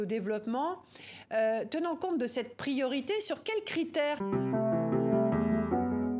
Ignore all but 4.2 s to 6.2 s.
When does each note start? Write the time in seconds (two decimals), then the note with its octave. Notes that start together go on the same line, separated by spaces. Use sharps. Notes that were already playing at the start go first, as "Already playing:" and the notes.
Already playing: G3
4.32 C3
4.52 C3 A3
4.72 E3
4.92 C3
5.12 G3
5.32 E2
5.52 G3
5.71 F#2 B3
5.92 G#3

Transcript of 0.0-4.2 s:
au développement. Euh, tenant compte de cette priorité, sur quels critères